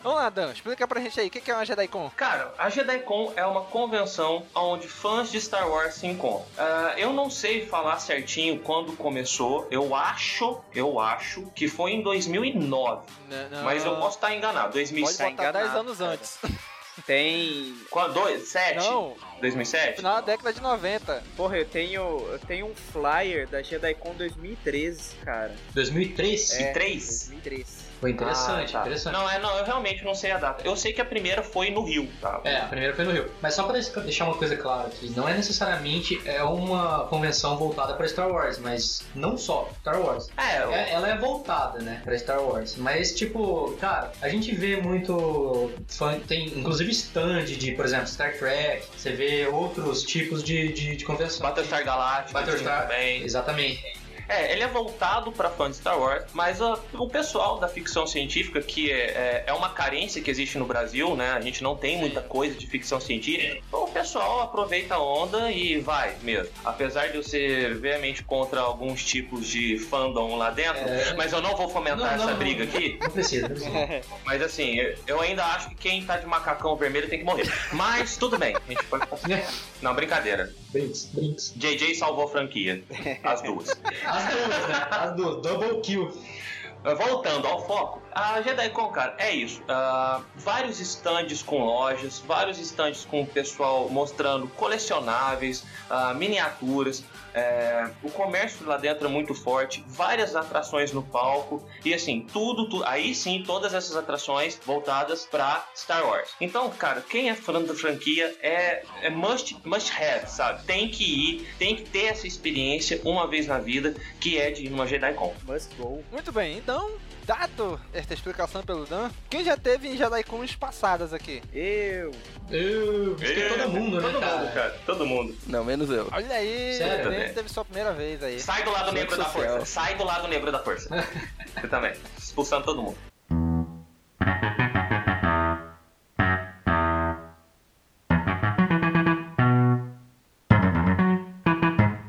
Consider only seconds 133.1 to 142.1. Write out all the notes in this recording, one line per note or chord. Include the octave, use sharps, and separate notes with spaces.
E2
E2
F#2
G#2
B2
F#2
G#2
F#2
E2
F#2
E2
E2
F#2
G#2
F#3
E3
E3
E3
E3
B2
G#2
F#2
E2
F#2
F#3
E3
E3
G#2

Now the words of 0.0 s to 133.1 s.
Vamos lá, Dan, explica pra gente aí, o que é uma JediCon? Cara, a JediCon é uma convenção onde fãs de Star Wars se encontram. Ah, eu não sei falar certinho quando começou. Eu acho, eu acho que foi em 2009. Não, Mas eu posso estar enganado. 2007. Pode botar 10 anos antes. Tem. Quando? Dois? Sete? Não. 2007? Final da década de 90. Porra, eu tenho, eu tenho um flyer da JediCon 2013, cara. 2003? É, 3? 2003. Foi interessante, Ah, tá. interessante. Não, é, não, eu realmente não sei a data. Eu sei que a primeira foi no Rio, tá? É, a primeira foi no Rio. Mas só pra deixar uma coisa clara aqui, não é necessariamente é uma convenção voltada pra Star Wars, mas não só Star Wars. É, eu- É, ela é voltada, né, pra Star Wars. Mas, tipo, cara, a gente vê muito fã, tem inclusive stand de, por exemplo, Star Trek, você vê outros tipos de, de, de convenção. Battlestar Galactica Battlestar, também. exatamente. É, ele é voltado para fãs de Star Wars, mas ó, o pessoal da ficção científica, que é, é, é uma carência que existe no Brasil, né? A gente não tem muita coisa de ficção científica. Então, o pessoal aproveita a onda e vai mesmo. Apesar de eu ser veemente contra alguns tipos de fandom lá dentro, É. mas eu não vou fomentar Não, não, essa não. briga aqui. Não precisa, não precisa. Mas assim, eu- eu ainda acho que quem tá de macacão vermelho tem que morrer. Mas tudo bem, a gente pode. Não, brincadeira. Brinks, brinks. JJ salvou a franquia. As duas. As duas, né? As duas, double kill. Uh, Voltando ao foco, a JediCon, cara, é isso. Ah, vários estandes com lojas, vários estandes com o pessoal mostrando colecionáveis, ah, miniaturas. É, o comércio lá dentro é muito forte, várias atrações no palco e assim, tudo, tu- aí sim, todas essas atrações voltadas pra Star Wars. Então, cara, quem é fã da franquia é, é must, must have, sabe? Tem que ir, tem que ter essa experiência uma vez na vida, que é de ir numa JediCon. Must go. Muito bem, então, dado esta explicação pelo Dan, quem já teve em JediCons passadas aqui? Eu. Eu. Acho que é todo mundo, né, Todo cara? mundo, cara. Todo mundo. Não, menos eu. Olha aí, Sério, né? teve sua primeira vez aí. Sai do lado negro da força. Sai do lado negro da força. Você também. Expulsando todo mundo.